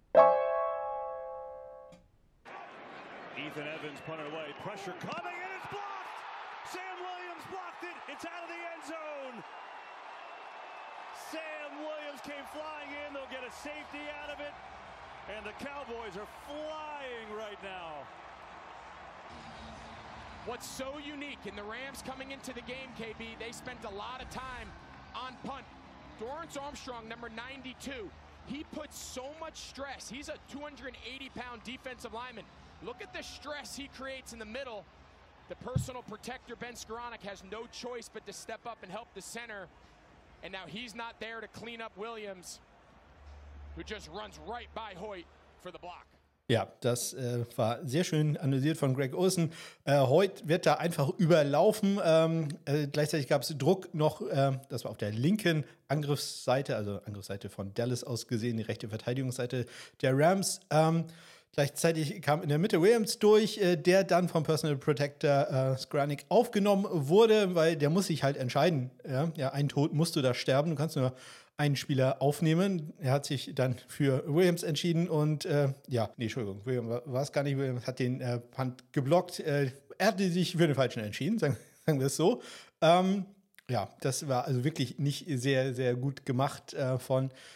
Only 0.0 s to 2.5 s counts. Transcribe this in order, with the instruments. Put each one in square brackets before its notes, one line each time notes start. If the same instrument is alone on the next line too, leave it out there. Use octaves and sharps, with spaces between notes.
[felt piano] C5 D5 E5 G#5 C#6